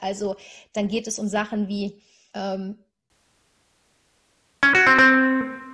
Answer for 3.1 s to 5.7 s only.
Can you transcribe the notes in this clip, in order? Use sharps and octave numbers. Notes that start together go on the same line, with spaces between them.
C#4
F#4
C4
C4